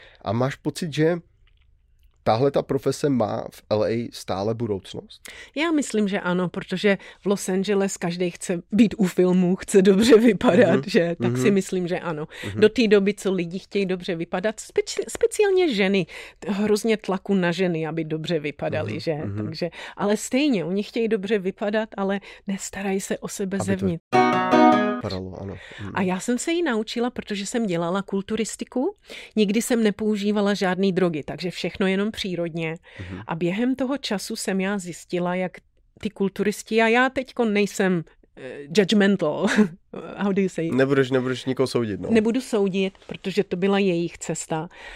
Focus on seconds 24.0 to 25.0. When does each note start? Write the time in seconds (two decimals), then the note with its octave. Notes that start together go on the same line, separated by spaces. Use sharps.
24.13 B3 D#4 F#4
24.33 F#3
24.52 B3 D#4 F#4
24.72 G#3